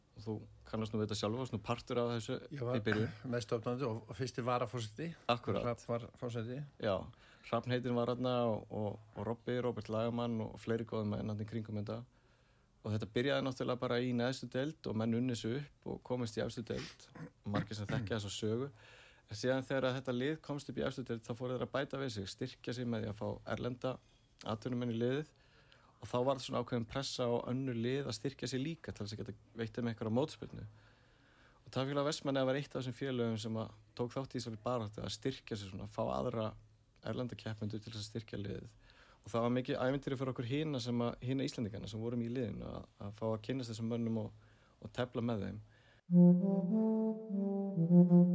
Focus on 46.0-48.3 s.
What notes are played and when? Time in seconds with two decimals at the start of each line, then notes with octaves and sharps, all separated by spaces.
46.10 F3
46.39 G3
46.69 A3
47.28 G3
47.75 E3
47.87 F3
48.07 F3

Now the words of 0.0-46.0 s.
og þú kannast nú þetta sjálf og svona partur af þessu Ég var í byrjun meðstofnandi og, og fyrsti varafórseti. Akkurat. Rapp var fórseti. Já, Hrafn heitin var hérna og, og, og Robby, Robert Lagamann og fleiri góðum menn hann í kringum þetta og þetta byrjaði náttúrulega bara í neðstu deild og menn unni þessu upp og komist í efstu deild og margir sem þekkja þess að sögu en síðan þegar að þetta lið komst upp í efstu deild þá fóru þeir að bæta við sig, styrkja sig með því að fá erlenda atvinnumenn í liðið og þá var það svona ákveðin pressa á önnu lið að styrkja sig líka til þess að geta veitt með eitthvað á mótspilnu og Tafélag Vestmanni var eitt af þessum félögum sem að tók þátt í þessari baráttu að styrkja sig svona, fá aðra erlenda keppmyndu til þess að styrkja liðið. Og það var mikið ævindiri fyrir okkur að, hína Íslandingarna sem vorum í liðinu að, að fá að kynast þessum mönnum og, og tefla með þeim.